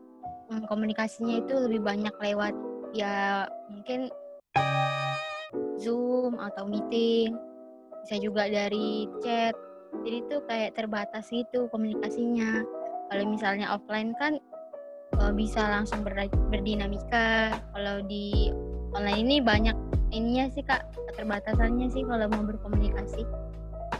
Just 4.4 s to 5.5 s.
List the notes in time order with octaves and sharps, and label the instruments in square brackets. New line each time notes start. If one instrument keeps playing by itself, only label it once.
[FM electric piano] C#3 [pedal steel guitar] D5 G#5 [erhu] D#5 [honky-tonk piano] G5